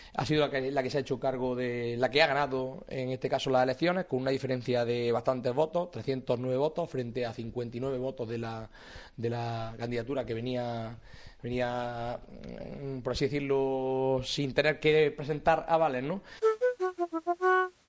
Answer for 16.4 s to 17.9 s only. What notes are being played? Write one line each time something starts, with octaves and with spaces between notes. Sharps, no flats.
A4
B4
F#4
F4
E4
F4
F#4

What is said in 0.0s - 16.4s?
ha sido la que, la que se ha hecho cargo de, la que ha ganado en este caso las elecciones, con una diferencia de bastantes votos, 309 votos frente a 59 votos de la, de la candidatura que venía, venía, mm, por así decirlo, sin tener que presentar avales, ¿no?